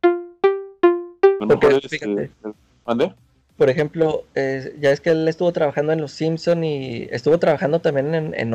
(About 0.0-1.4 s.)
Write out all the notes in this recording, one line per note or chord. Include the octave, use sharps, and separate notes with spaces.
F4
G4
F4
G4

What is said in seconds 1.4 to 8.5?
lo mejor este, Por ejemplo, eh, ya es que él estuvo trabajando en Los Simpson y estuvo trabajando también en, en